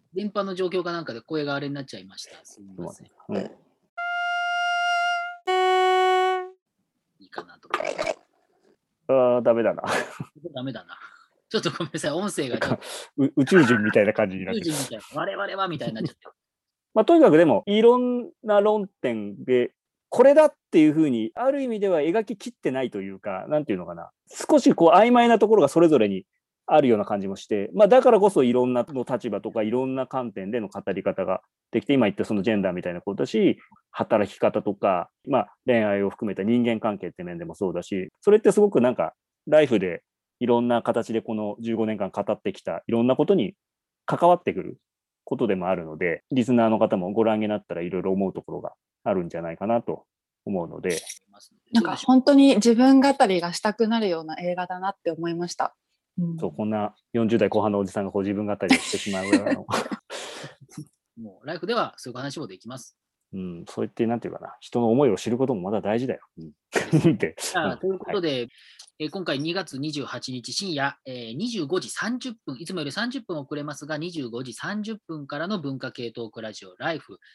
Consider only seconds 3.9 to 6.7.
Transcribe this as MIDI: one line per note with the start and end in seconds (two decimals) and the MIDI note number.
3.98 5.34 77
5.48 6.47 66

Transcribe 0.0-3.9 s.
電波の状況かなんかで声があれになっちゃいました。すみません。うん、